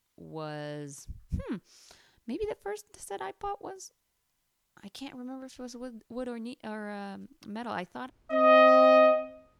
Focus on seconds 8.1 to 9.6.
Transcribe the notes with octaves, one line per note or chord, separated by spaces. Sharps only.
C4 D#5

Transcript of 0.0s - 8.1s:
was hmm maybe the first set I bought was I can't remember if it was wood, wood or ne- or um, metal. I thought